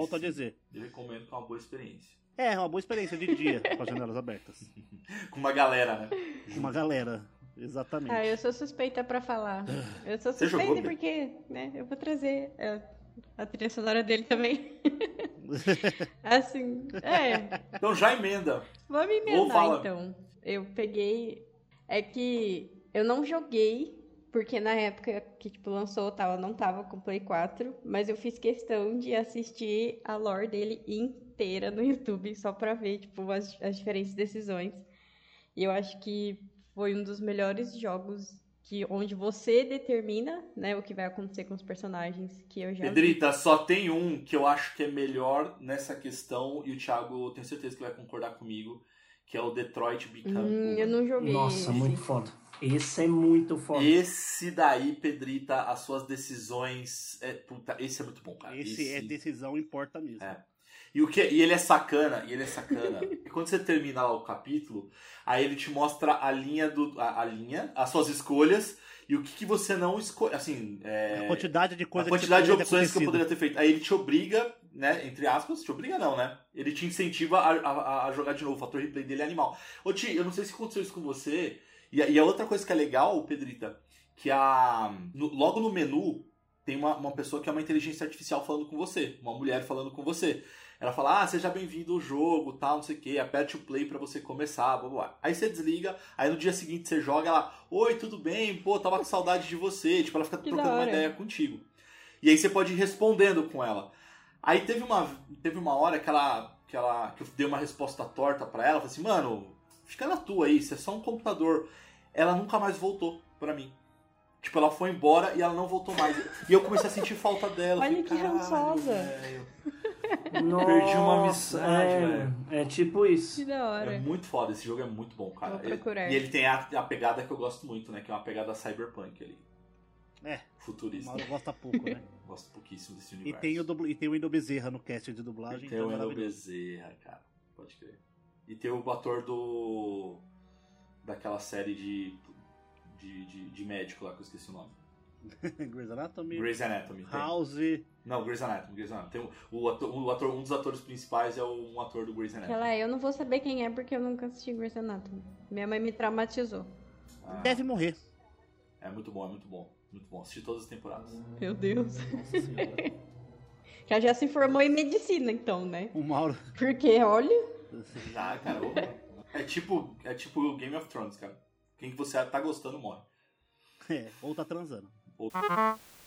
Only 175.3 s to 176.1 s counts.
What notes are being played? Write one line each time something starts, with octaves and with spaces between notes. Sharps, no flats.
F#3
G#4
F3
A3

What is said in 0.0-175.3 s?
Volto a dizer. Eu recomendo que é uma boa experiência. É, é uma boa experiência de dia, com as janelas abertas. Com uma galera, né? Com uma galera. Exatamente. Ah, eu sou suspeita pra falar. Eu sou Você suspeita jogou, porque, né, eu vou trazer é, a trilha sonora dele também. assim, é, Então já emenda. Vamos emendar então. Eu peguei. É que eu não joguei, porque na época que tipo, lançou tal, eu não tava com Play 4, mas eu fiz questão de assistir a lore dele inteira no YouTube, só pra ver, tipo, as, as diferentes decisões. E eu acho que foi um dos melhores jogos que onde você determina, né, o que vai acontecer com os personagens que eu já vi. Pedrita, só tem um que eu acho que é melhor nessa questão, e o Thiago, eu tenho certeza que vai concordar comigo, que é o Detroit Become Hum, eu não joguei. Nossa, esse. muito foda. Esse é muito foda. Esse daí, Pedrita, as suas decisões. É, puta, esse é muito bom, cara. Esse é decisão importa mesmo. É. E, o que, e ele é sacana, e ele é sacana. e quando você termina lá o capítulo, aí ele te mostra a linha do. A, a linha, as suas escolhas e o que, que você não escolhe. Assim, é, A quantidade de a coisas quantidade de opções que eu poderia ter feito. Aí ele te obriga, né? Entre aspas, te obriga não, né? Ele te incentiva a, a, a jogar de novo. O fator replay dele é animal. Ô Ti, eu não sei se aconteceu isso com você. E, a- e a outra coisa que é legal, Pedrita, que a. no- logo no menu tem uma, uma pessoa que é uma inteligência artificial falando com você. Uma mulher falando com você. Ela fala, ah, seja bem-vindo ao jogo, tal, não sei o que, aperte o play pra você começar, blá, blá. Aí você desliga, aí no dia seguinte você joga ela, oi, tudo bem? Pô, tava com saudade de você. Tipo, ela fica Que trocando uma ideia contigo. E aí você pode ir respondendo com ela. Aí teve uma, teve uma hora que ela, que ela que eu dei uma resposta torta pra ela, falei assim, mano, fica na tua aí, você é só um computador. Ela nunca mais voltou pra mim. Tipo, ela foi embora e ela não voltou mais. E eu comecei a sentir falta dela. Olha que falei, "Caralho, rançosa." velho." Nossa, Perdi uma amizade, é, velho. É tipo isso. Que da hora. É muito foda, esse jogo é muito bom, cara. Vou procurar. E ele tem a, a pegada que eu gosto muito, né? Que é uma pegada cyberpunk ali. É, Futurista. Mauro gosta pouco, né? Gosto pouquíssimo desse E universo. tem o, dublo, e tem o Wendel Bezerra no cast de dublagem. E tem então o é Wendel. Bezerra, cara. Pode crer. E tem o ator do. daquela série de. De, de, de médico lá que eu esqueci o nome. Grey's Anatomy, Grey's Anatomy. tem. House. Não, Grey's Anatomy, Grey's Anatomy. Tem o, o ator, o ator- um dos atores principais é o- um ator do Grey's Anatomy. Aquela eu não vou saber quem é porque eu nunca assisti Grey's Anatomy. Minha mãe me traumatizou. Ah, Deve morrer. É muito bom, é muito bom. Muito bom. Assisti todas as temporadas. Meu Deus. Nossa senhora. Já já se formou em medicina, então, né? o Mauro. Porque, olha. Ah, cara, é tipo, é tipo Game of Thrones, cara. Quem que você tá gostando morre. É, ou tá transando. Ou